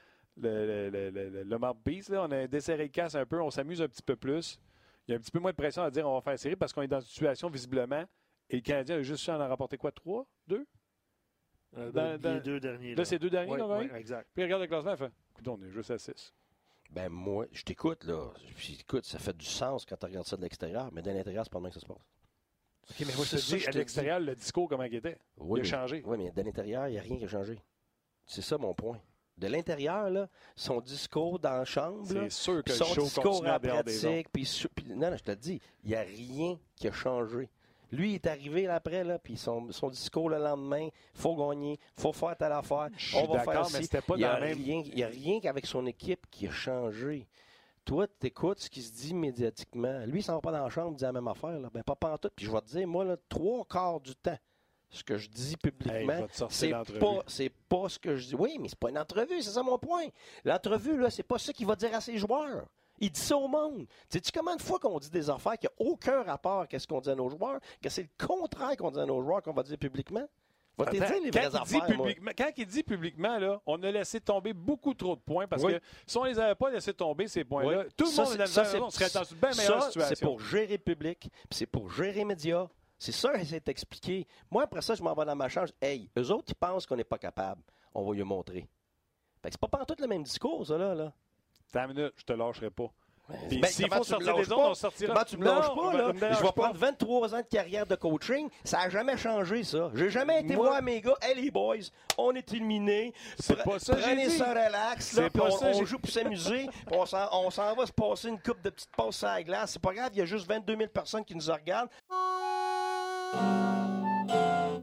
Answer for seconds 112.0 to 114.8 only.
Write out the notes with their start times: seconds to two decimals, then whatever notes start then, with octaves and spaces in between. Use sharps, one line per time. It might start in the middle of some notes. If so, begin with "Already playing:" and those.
112.11 F#4 C#6
112.40 G#5
113.33 B1 G2 A#3
114.02 A5
114.29 F2 B2 D3 B3 F5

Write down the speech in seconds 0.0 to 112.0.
le, le, le, le, beast, là. on a desserré le casse un peu, on s'amuse un petit peu plus. Il y a un petit peu moins de pression à dire on va faire série parce qu'on est dans une situation visiblement. Et le Canadien a juste en a rapporté quoi? Trois? Deux? Euh, Dans- les deux derniers. Là, c'est deux derniers, Oui, là, oui, exact. Puis il regarde le classement, il fait Écoute, on est juste à 6. Ben moi, je t'écoute, là. Puis écoute, ça fait du sens quand tu regardes ça de l'extérieur, mais de l'intérieur, c'est pas le même que ça se passe. OK, mais moi, je te dis, je à l'extérieur, le discours, comment il était Oui, Il a mais- changé. Oui, mais de l'intérieur, il n'y a rien qui a changé. C'est ça mon point. De l'intérieur, là, son discours dans la chambre, là, sûr que son discours en pratique, puis non, non, je te dis, il n'y a rien qui a changé. Lui, il est arrivé là, après, là, puis son, son discours le lendemain, faut gagner, faut faire telle affaire, on va faire mais ci. c'était pas il n'y a, même- rien- il y a rien qu'avec son équipe qui a changé. Toi, tu écoutes ce qui se dit médiatiquement. Lui, il s'en va pas dans la chambre, dit la même affaire. Là. Ben, pas pantoute. Puis je vais te dire, moi, là, trois quarts du temps, ce que je dis publiquement, c'est pas, c'est pas ce que je dis. Oui, mais c'est pas une entrevue, c'est ça mon point. L'entrevue, là, c'est pas ça qu'il va dire à ses joueurs. Il dit ça au monde. Sais-tu comment de fois qu'on dit des affaires qui n'ont aucun rapport avec ce qu'on dit à nos joueurs, que c'est le contraire qu'on dit à nos joueurs qu'on va dire publiquement? Va te Attends, dire les quand, il dit affaires, publiquement, quand il dit publiquement, là, on a laissé tomber beaucoup trop de points parce Oui. que si on les avait pas laissé tomber, ces points-là, Oui. tout le monde ça, on serait dans une bien meilleure ça, situation. C'est pour gérer public, c'est pour gérer médias. C'est ça, essayer de t'expliquer. Moi, après ça, je m'en vais dans ma chambre. Hey, eux autres, ils pensent qu'on n'est pas capable. On va lui montrer. Fait que c'est pas tout le même discours, ça, là. là. Attends une minute, je te lâcherai pas. Puis Ben, s'il comment faut tu me sortir des ondes, on sortira. Comment tu me Non, lâches pas, me- là? me Je vais pas. prendre 23 ans de carrière de coaching. Ça n'a jamais changé, ça. J'ai jamais été voir mes gars. Hey, les boys, on est éliminés. C'est pas ça Prenez ça relax, là. on, joue pour s'amuser. on s'en on s'en va se passer une coupe de petites passes à la glace. C'est pas grave, il y a juste 22 000 personnes qui nous regardent.